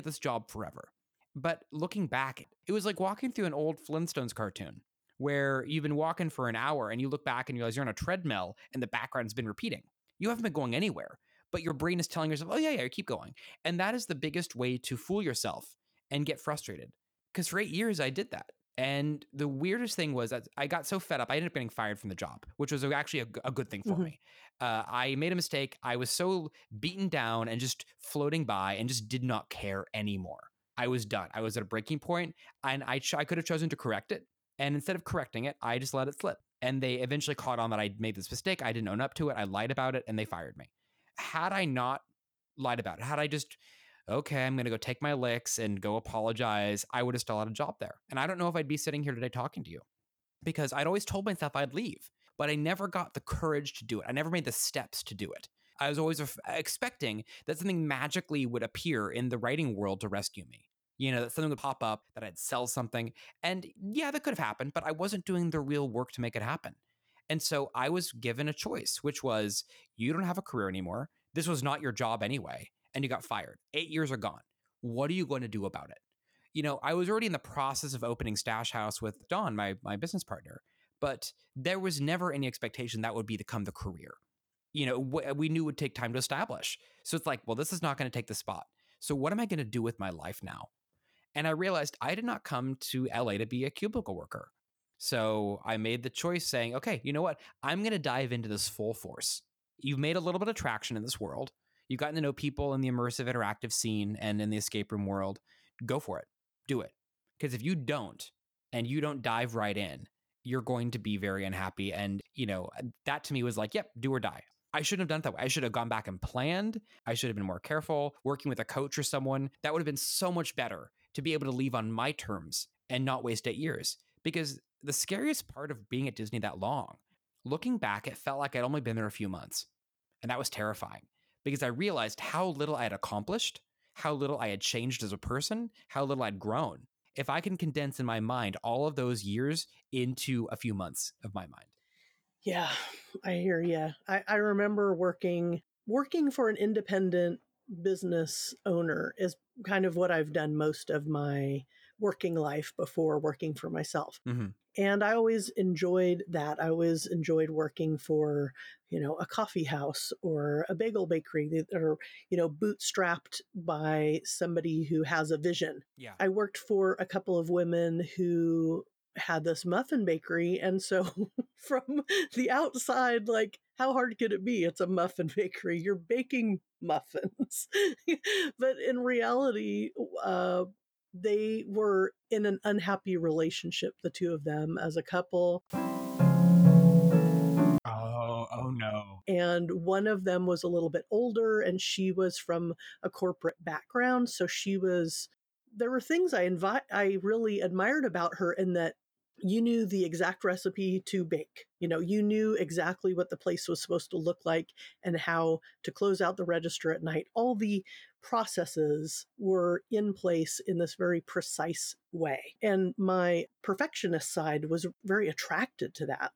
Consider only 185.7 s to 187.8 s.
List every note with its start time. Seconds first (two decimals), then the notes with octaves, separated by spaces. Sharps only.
185.73 G3 C4 E4
186.19 C#3 F3 G#3
186.64 C#3 E3 A3
187.10 F#3 A#3 C#4 E4 A4
187.56 F#3 A3 D4 F4 G#4